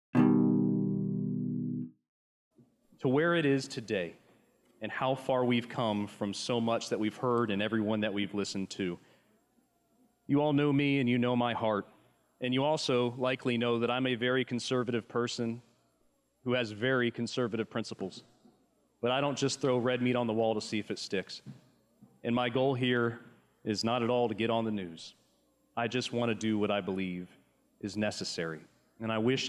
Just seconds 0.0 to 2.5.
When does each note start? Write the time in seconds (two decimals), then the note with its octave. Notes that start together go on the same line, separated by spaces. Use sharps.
0.15 B2 D#3 G3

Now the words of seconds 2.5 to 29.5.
to where it is today and how far we've come from so much that we've heard and everyone that we've listened to. You all know me and you know my heart, and you also likely know that I'm a very conservative person who has very conservative principles. But I don't just throw red meat on the wall to see if it sticks. And my goal here is not at all to get on the news. I just want to do what I believe is necessary. And I wish